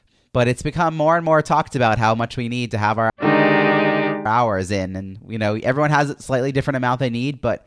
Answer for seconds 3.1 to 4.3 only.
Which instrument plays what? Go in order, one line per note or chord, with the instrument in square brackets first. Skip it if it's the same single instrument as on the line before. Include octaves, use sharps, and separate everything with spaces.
[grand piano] D3 D#3 [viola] G#3 D#4 [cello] G4 D5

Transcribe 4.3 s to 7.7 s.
hours in, and you know everyone has a slightly different amount they need, but